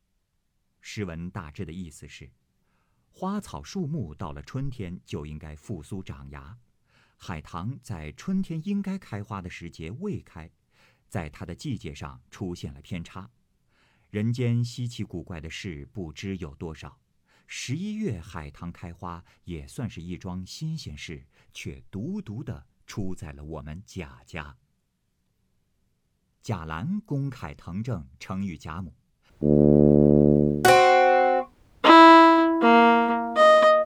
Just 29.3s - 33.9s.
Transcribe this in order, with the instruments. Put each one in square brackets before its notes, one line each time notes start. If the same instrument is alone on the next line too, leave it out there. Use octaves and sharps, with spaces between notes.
[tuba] D2
[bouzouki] C4 F#4
[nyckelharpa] E4
A#3
D#5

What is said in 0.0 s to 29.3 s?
诗文大致的意思是：花草树木到了春天就应该复苏长芽，海棠在春天应该开花的时节未开，在它的季节上出现了偏差。人间稀奇古怪的事不知有多少，十一月海棠开花也算是一桩新鲜事，却独独的出在了我们贾家。贾兰公凯腾正呈与贾母，